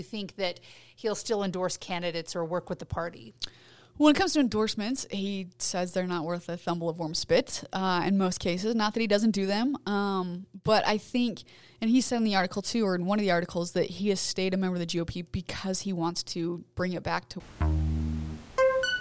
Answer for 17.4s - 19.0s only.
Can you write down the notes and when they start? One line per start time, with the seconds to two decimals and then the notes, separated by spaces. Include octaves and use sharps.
17.61 D#2
18.58 C5
18.83 F#6